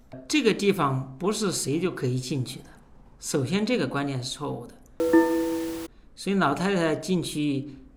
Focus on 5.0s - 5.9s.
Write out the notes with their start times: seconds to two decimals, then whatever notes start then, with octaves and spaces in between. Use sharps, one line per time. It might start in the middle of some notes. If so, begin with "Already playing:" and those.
Already playing: E4 B4
5.13 E4